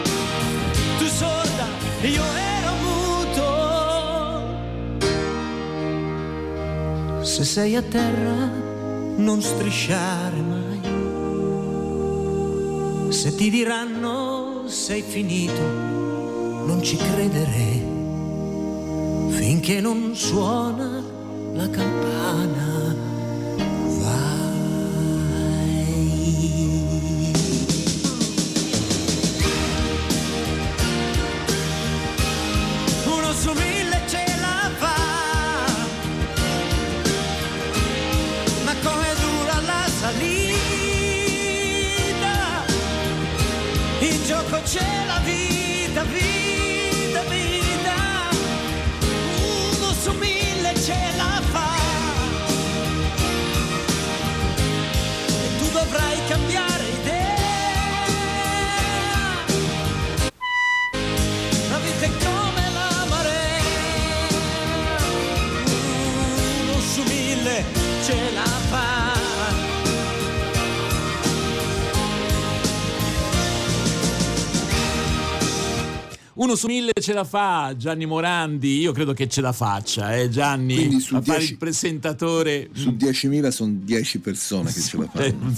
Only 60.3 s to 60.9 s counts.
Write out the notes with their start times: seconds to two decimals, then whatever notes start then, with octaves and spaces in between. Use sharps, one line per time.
60.43 B5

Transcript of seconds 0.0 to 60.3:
tu sorda, io ero muto. Se sei a terra non strisciare mai. Se ti diranno sei finito, non ci credere finché non suona la campana. C'è la